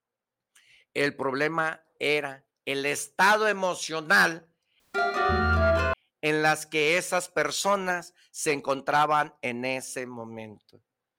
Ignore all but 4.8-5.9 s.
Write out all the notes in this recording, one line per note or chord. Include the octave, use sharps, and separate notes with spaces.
G4 F5 F6
F#4 D5 D#6
E2 A3
E4 D6
A4 B4 C5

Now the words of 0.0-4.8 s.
El problema era el estado emocional